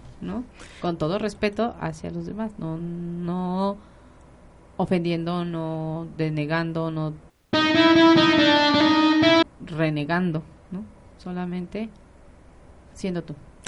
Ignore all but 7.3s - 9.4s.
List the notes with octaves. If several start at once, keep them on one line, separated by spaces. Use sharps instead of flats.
D#4
E4
E4
D#4
D4
D4
D#4
E4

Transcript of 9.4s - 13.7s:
renegando, ¿no? Solamente siendo tú.